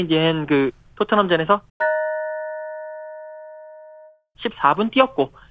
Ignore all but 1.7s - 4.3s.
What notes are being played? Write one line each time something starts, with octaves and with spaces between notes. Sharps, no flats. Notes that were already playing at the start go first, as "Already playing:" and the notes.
D#5 A#5 F#6 A6 A#6